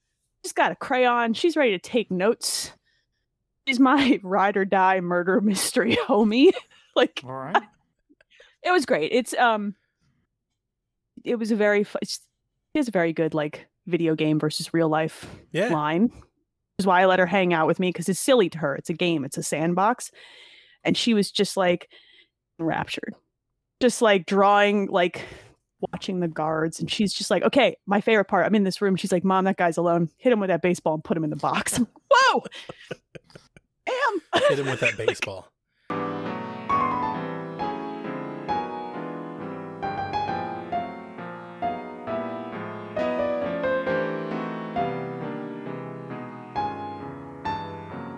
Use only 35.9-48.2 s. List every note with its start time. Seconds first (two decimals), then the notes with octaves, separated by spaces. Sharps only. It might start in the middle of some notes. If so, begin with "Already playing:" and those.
Already playing: G#2 E3 G3 B3 D4 D6
36.25 B2 F#3 A3
36.69 A2 E3 G#3 B3 D4 C#6
36.81 C6
36.91 B5
37.03 A5
37.14 E3 G3 C4
37.59 F#3 A3 C#4 E4 G#4 G#5
38.04 D3 F3 G#3 C4 E4
38.49 F#3 B3 D#4 F#4 A#4 G#5
38.94 E3 G#3 B3 D4 F4
39.38 G#2 E3 G3 C4
39.83 G2 D3 F3 G#3 G5
39.98 G5
40.13 G#5
40.28 A#2 F3 G#3 B3 E4 G5
40.72 F#3 A3 C4 F5
41.18 A#2 F3 A#3
41.62 F#3 B3 D#4 G#4 F5
42.07 A#2 G3 B3 E4 E5
42.52 A2 F3 G#3
42.96 F#3 B3 E4 D#5
43.19 D5
43.41 F3 A3 C#4 D5
43.63 C5
43.86 E3 A3 D4 G4 A#4 C5
44.31 E3 A3 C4 D#4 F#4
44.76 C3 E3 G3 B3 F5
45.21 D#3 G3 A#3 D4
45.65 C3 E3 G#3
46.10 B2 G#3 B3 D#4 G#4
46.55 G2 D#3 G#3 C#4 F4 G#5
47.00 E2 C#3 E3
47.44 G2 E3 G#3 A5
47.90 F2 C#3 F#3 A#3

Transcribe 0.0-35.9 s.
She's got a crayon. She's ready to take notes. She's my ride or die murder mystery homie. like, All right. it was great. It's um, it was a very it's, it's a very good like video game versus real life Yeah. line. Which is why I let her hang out with me because it's silly to her. It's a game. It's a sandbox, and she was just like enraptured, just like drawing, like watching the guards, and she's just like, okay, my favorite part. I'm in this room. She's like, mom, that guy's alone. Hit him with that baseball and put him in the box. Whoa, damn. Hit him with that baseball.